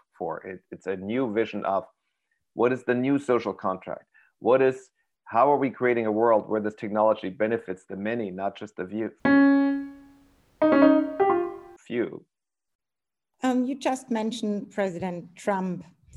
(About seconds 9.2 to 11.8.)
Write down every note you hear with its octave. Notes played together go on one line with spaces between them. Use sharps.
C#4
D#4
C#4
D#4
G4
F4